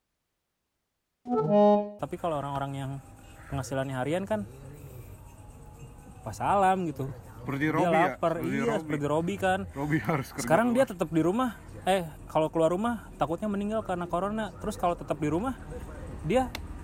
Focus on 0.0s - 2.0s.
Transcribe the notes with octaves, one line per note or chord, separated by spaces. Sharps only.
B3
A4
D#3
G#3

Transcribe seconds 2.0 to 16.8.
Tapi kalau orang-orang yang penghasilannya harian kan pas salam gitu Seperti dia Robi ya? lapar Seperti iya Robi. seperti Robi kan Robi harus kerja. sekarang dia tetap di rumah eh kalau keluar rumah takutnya meninggal karena corona terus kalau tetap di rumah dia